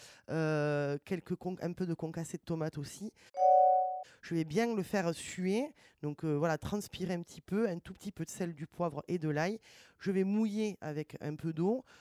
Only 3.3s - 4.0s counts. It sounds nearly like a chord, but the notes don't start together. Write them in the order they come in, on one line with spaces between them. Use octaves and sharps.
C#5 F#5 D5